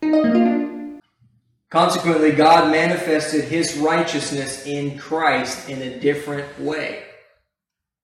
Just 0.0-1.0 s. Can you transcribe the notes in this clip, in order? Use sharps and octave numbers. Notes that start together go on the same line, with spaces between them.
D#4
D#5
A#3
F4
D4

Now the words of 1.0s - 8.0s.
Consequently, God manifested his righteousness in Christ in a different way